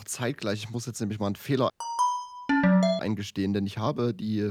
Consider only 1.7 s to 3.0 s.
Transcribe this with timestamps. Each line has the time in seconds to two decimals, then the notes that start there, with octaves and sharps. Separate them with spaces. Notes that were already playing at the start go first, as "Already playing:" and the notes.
1.80 A#5
1.99 B5
2.49 C#4
2.63 F#3
2.83 E5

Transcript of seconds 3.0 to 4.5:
eingestehen, denn ich habe die